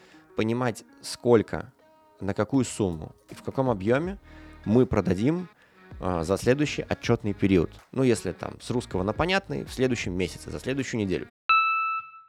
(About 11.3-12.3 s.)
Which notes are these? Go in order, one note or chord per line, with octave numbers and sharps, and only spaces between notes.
E6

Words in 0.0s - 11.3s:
Понимать, сколько, на какую сумму и в каком объеме мы продадим а, за следующий отчетный период. Ну, если там с русского на понятный, в следующем месяце, за следующую неделю.